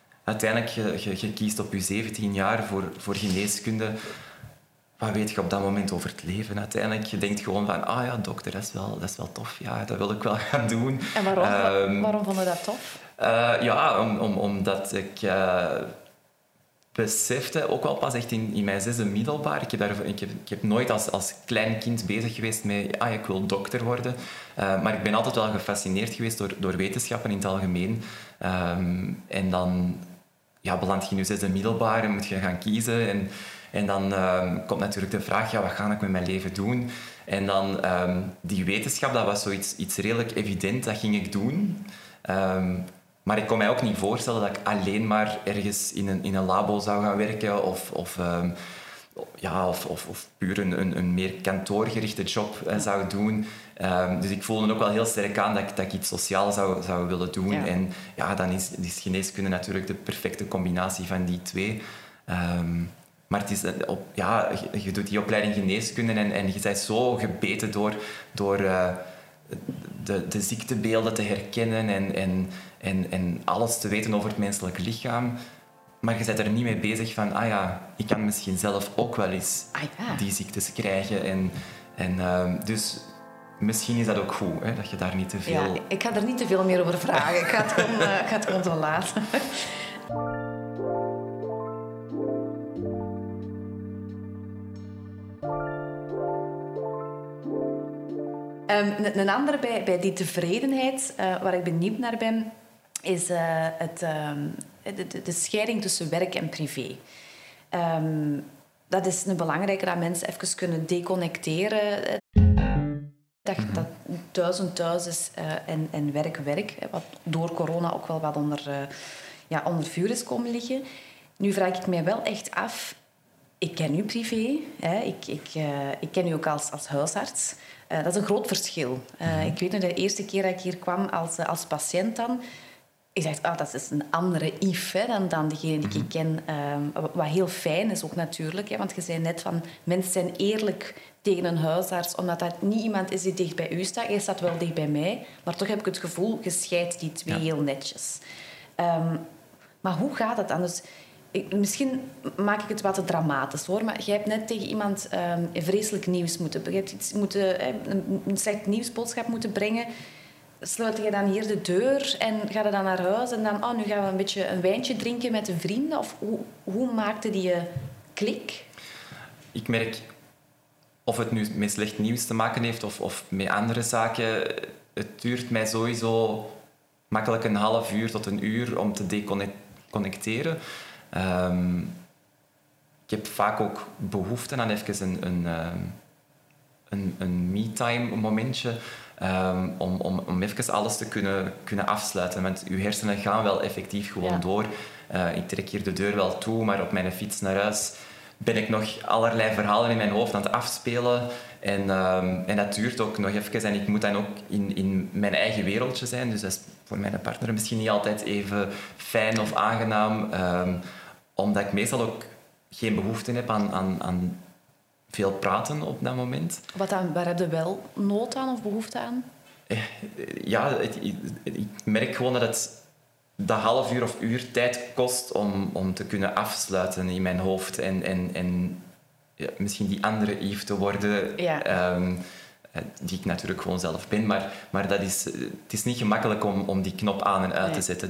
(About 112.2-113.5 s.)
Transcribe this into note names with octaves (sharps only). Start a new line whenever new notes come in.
F2 G#3
G1
D3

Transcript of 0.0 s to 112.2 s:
Uiteindelijk, je, je, je kiest op je 17 jaar voor, voor geneeskunde. Wat weet je op dat moment over het leven uiteindelijk? Je denkt gewoon van, ah ja, dokter, dat is wel, dat is wel tof. Ja, dat wil ik wel gaan doen. En waarom, Ehm, waarom vond je dat tof? Eh, ja, om, om, omdat ik... eh, besefte ook wel pas echt in, in mijn zesde middelbaar. Ik heb, ik heb, nooit als, als klein kind bezig geweest met ah, ik wil dokter worden. Uh, maar ik ben altijd wel gefascineerd geweest door, door wetenschappen in het algemeen. Um, en dan ja, beland je je zesde middelbaar en moet je gaan kiezen. En, en dan um, komt natuurlijk de vraag, ja, wat ga ik met mijn leven doen? En dan um, die wetenschap, dat was zoiets iets redelijk evident, dat ging ik doen. Maar ik kon mij ook niet voorstellen dat ik alleen maar ergens in een, in een labo zou gaan werken of, of, um, ja, of, of, of, puur een, een, meer kantoorgerichte job uh, zou doen. Um, dus ik voelde ook wel heel sterk aan dat ik, dat ik iets sociaal zou, zou willen doen. Ja. En ja, dan is, is geneeskunde natuurlijk de perfecte combinatie van die twee. Um, maar het is, op, ja, je, je, doet die opleiding geneeskunde en, en je bent zo gebeten door... door uh, de, de ziektebeelden te herkennen en, en, en, en alles te weten over het menselijk lichaam. Maar je bent er niet mee bezig van, ah ja, ik kan misschien zelf ook wel eens ah, ja. die ziektes krijgen. En, en, uh, dus misschien is dat ook goed, hè, dat je daar niet te veel... Ja, ik ga er niet te veel meer over vragen. ik ga het gewoon, uh, ga het gewoon zo laten. Um, een andere bij, bij die tevredenheid, uh, waar ik benieuwd naar ben, is uh, het, uh, de, de, scheiding tussen werk en privé. Um, dat is een belangrijke dat mensen even kunnen deconnecteren.